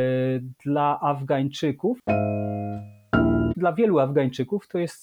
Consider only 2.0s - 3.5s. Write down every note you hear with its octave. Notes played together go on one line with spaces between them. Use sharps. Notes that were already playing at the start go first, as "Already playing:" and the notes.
G#2 E5 F5 D#7
D#1 A#1 A#2 E4 E5 F6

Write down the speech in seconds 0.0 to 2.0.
Dla Afgańczyków,